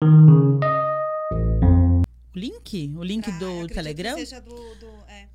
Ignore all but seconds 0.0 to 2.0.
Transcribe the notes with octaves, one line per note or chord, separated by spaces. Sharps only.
D#3
C#3
D#5
A1
F2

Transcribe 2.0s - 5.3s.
O link? O link pra, do Telegram? Que seja do, do é.